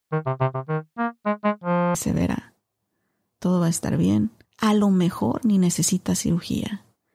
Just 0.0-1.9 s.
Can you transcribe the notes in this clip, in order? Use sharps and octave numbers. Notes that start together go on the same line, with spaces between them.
D#3
C3
C3
C3
D#3
A#3
G#3
G#3
F3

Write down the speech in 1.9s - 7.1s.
severa. Todo va a estar bien. A lo mejor ni necesita cirugía.